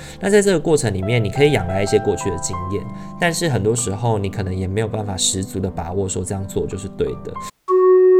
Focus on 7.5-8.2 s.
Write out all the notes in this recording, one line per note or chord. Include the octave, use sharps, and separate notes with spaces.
F#4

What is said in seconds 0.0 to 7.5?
那在这个过程里面，你可以仰赖一些过去的经验，但是很多时候你可能也没有办法十足的把握说这样做就是对的。